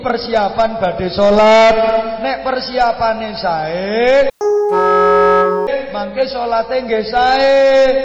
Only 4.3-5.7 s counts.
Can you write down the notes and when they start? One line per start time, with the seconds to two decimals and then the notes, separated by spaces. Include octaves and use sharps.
4.41 G#4
4.70 F#3